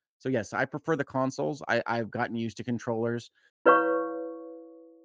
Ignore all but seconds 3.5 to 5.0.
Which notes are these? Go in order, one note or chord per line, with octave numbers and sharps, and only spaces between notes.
E4 B4 C#5 F5 C#6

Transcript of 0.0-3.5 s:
So yes, I prefer the consoles. I, I've gotten used to controllers.